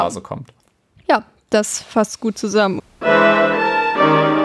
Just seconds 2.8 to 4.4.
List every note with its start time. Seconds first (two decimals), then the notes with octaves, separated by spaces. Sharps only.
3.05 E3 G#3 D4 B4 C5 E5
3.58 A#4 A5
3.96 D#3 G#3 C#4 D#4 G4 D5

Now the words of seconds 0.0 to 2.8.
Phase kommt. Ja, das fasst gut zusammen.